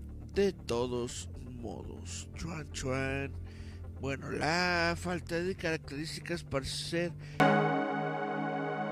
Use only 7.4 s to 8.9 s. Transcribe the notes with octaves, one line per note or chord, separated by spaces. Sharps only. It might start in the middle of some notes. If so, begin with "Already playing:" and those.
Already playing: D#3 G#3 C#4 F#5